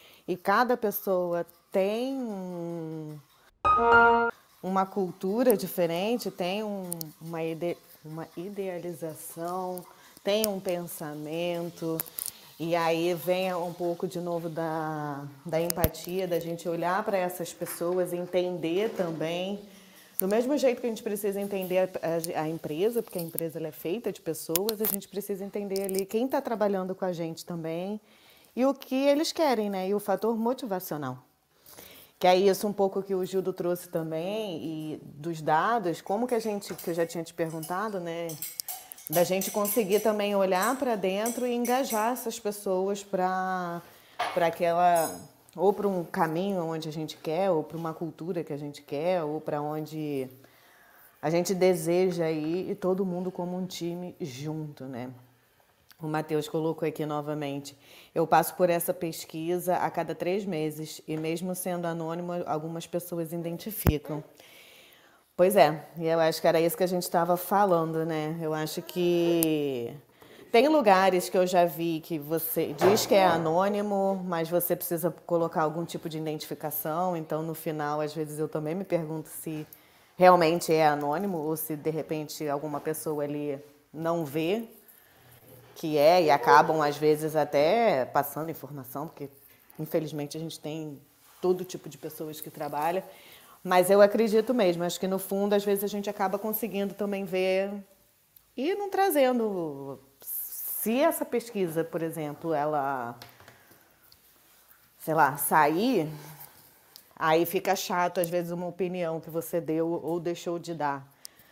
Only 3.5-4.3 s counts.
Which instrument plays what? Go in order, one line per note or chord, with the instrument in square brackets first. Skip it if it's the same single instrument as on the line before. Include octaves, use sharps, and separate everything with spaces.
[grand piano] D#6
[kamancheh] A#3
[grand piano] F6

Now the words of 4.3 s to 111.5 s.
uma cultura diferente, tem um, uma, ide, uma idealização, tem um pensamento. E aí vem um pouco de novo da, da empatia, da gente olhar para essas pessoas, entender também. Do mesmo jeito que a gente precisa entender a, a, a empresa, porque a empresa é feita de pessoas, a gente precisa entender ali quem está trabalhando com a gente também e o que eles querem, né? E o fator motivacional. Que é isso um pouco que o Gildo trouxe também, e dos dados, como que a gente, que eu já tinha te perguntado, né? Da gente conseguir também olhar para dentro e engajar essas pessoas para aquela. ou para um caminho onde a gente quer, ou para uma cultura que a gente quer, ou para onde a gente deseja ir e todo mundo como um time junto, né? O Matheus colocou aqui novamente. Eu passo por essa pesquisa a cada três meses e, mesmo sendo anônimo, algumas pessoas identificam. Pois é, e eu acho que era isso que a gente estava falando, né? Eu acho que tem lugares que eu já vi que você diz que é anônimo, mas você precisa colocar algum tipo de identificação. Então, no final, às vezes eu também me pergunto se realmente é anônimo ou se de repente alguma pessoa ali não vê que é e acabam às vezes até passando informação, porque infelizmente a gente tem todo tipo de pessoas que trabalham. Mas eu acredito mesmo, acho que no fundo, às vezes a gente acaba conseguindo também ver e não trazendo. Se essa pesquisa, por exemplo, ela, sei lá, sair, aí fica chato, às vezes, uma opinião que você deu ou deixou de dar.